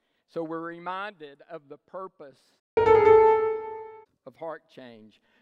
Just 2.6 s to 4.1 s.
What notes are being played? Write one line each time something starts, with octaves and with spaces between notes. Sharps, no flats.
A#4
A4
G#4
A4